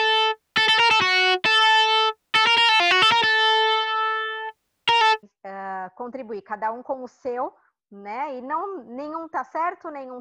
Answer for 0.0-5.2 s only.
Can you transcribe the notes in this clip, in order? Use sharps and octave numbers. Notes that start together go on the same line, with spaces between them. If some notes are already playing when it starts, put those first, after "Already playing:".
Already playing: A4
A4
A4
A#4
A4
F#4
A4
A4
A#4
A#4
A4
F4
F#4
A4
A#4
A4
A#4
A4